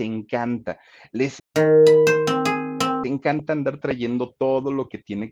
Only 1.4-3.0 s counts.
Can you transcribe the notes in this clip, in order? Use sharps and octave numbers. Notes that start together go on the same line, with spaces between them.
D#3
B5
C5
C4
G#4
C4